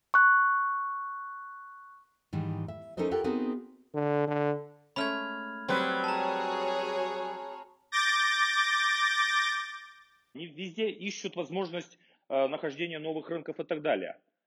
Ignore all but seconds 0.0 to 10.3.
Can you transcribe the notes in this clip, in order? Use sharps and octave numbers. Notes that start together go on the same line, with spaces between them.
C#6 F#6
G#2 D#3 E3 G3
E5
C#4 D#4 A4 A#4 C5 D#5
F4 G4 A4 A#4 F#5 G5
B3 C4 D#4 F#4 G#4 A#4
D3
D3
G#3 A3 C#4 B5 F6 G#6
F#3 G3 C4 B4
F#4 G#4 C#5 A5 A#5
D6 G6 A6 A#6